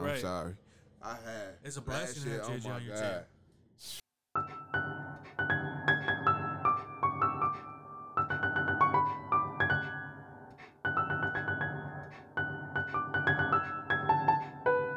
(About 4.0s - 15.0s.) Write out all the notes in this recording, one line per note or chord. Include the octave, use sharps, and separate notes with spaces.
E6
F#6
F#6
G#6
G#6
G#6
E6
D6
C#6
E6
D6
E6
F#6
F#6
F#6
F#6
C#6
B5
D6
G#6
F#6
F#6
E6
F#6
F#6
G#6
F#6
G#6
F#6
F#6
D6
F#6
G#6
F#6
E6
G#6
A5
A5
B4